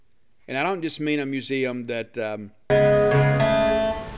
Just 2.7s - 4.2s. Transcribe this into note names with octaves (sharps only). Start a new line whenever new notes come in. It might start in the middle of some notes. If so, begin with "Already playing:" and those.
Already playing: C#3 G#3 B3
C#3 G#3
A3